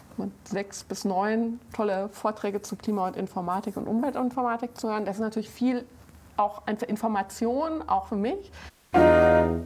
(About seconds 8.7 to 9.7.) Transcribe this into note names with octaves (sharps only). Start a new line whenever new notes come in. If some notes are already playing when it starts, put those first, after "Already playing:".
E2 F#3 D4 D#4 F4